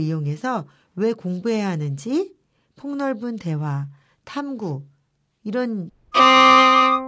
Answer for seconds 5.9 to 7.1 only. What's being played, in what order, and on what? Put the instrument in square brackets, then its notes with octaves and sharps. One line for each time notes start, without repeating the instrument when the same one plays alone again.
[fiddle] C4 [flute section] D6 D#6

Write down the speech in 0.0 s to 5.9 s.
이용해서 왜 공부해야 하는지 폭넓은 대화, 탐구, 이런